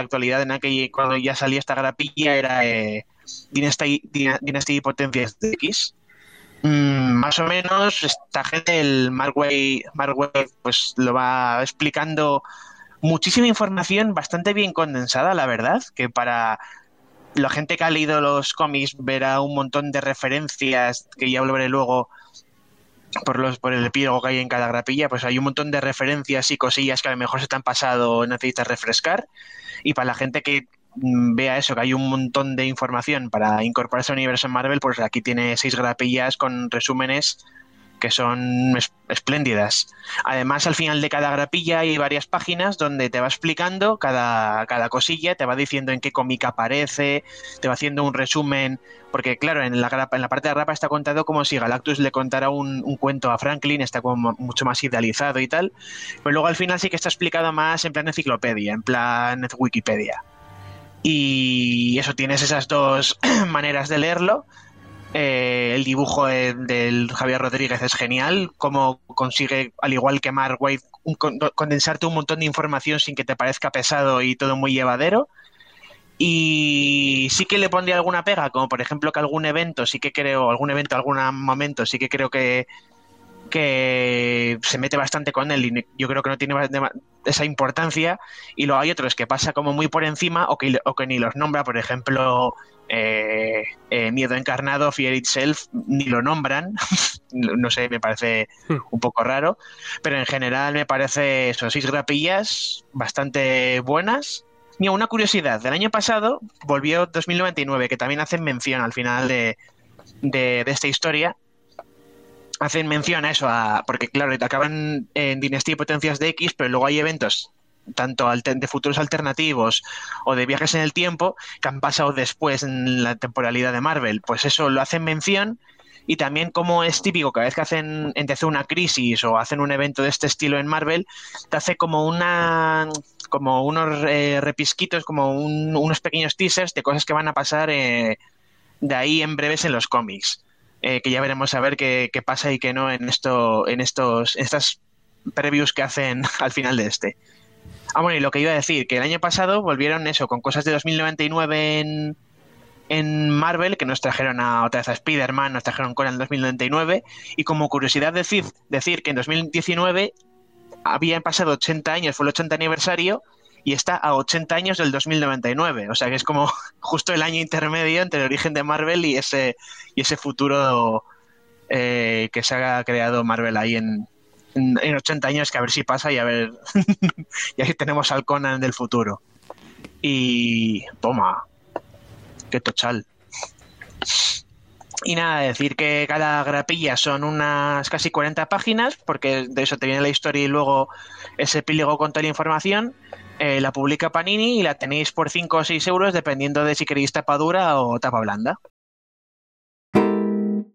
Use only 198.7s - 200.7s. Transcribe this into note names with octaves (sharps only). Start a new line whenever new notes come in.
G#3 B3 E4 G4 A4 A#4